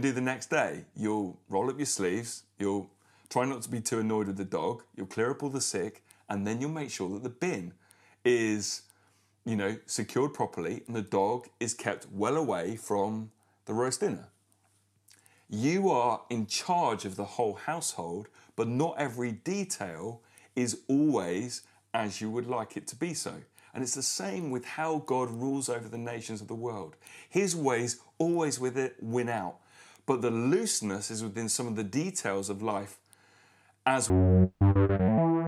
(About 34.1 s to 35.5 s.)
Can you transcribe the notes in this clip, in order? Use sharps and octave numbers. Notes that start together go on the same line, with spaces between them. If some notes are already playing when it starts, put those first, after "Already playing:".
Already playing: F#2
G2
G2
G2
F#2
A2
E3